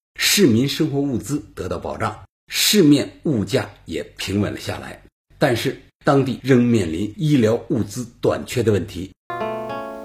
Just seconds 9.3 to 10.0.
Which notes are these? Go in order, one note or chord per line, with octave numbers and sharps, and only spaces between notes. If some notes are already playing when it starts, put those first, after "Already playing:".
Already playing: B2 F4
A3
C#4